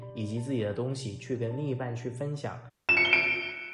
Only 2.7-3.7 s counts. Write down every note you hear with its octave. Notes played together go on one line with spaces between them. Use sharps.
E7
C#7
G7
D7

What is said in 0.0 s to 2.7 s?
以及自己的东西，去跟另一半去分享。